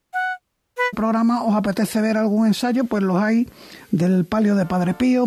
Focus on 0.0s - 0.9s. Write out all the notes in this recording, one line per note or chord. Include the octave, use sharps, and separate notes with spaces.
F#5
B4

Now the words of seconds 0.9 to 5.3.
programa os apetece ver algún ensayo, pues los hay del palio de Padre Pío,